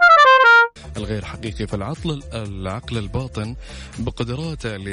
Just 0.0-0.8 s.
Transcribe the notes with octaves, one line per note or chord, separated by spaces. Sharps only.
F5
E5
D5
C5
C5
A#4